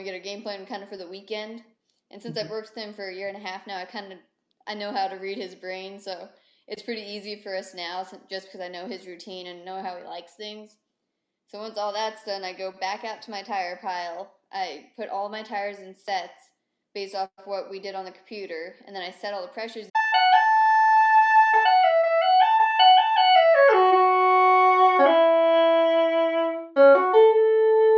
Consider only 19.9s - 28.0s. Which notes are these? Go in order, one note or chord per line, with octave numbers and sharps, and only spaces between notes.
A5
F#5
A5
A5
F#5
E5
E5
F#5
A5
A5
F#5
A5
F#5
E5
C#5
A4
F#4
F#4
C#4
E4
C#4
F#4
A4
A4